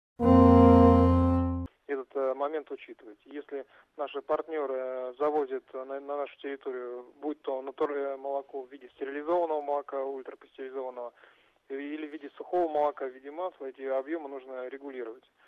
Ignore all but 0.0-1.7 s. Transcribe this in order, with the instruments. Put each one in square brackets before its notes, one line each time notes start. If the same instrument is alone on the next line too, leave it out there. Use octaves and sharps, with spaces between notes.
[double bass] F2 C4 [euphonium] A#3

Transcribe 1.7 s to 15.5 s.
этот э, момент учитывать. Если наши партнеры э, завозят на, на нашу территорию, будь то натуральное молоко в виде стерилизованного молока, ультрапастеризованного, или в виде сухого молока, в виде масла, эти объемы нужно регулировать.